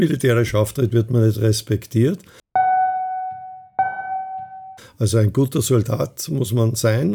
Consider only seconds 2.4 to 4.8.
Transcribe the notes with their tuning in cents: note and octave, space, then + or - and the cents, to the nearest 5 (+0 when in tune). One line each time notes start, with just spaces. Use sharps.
F#5 +15
F#5 +45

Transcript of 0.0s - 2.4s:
militärisch auftritt, wird man nicht respektiert.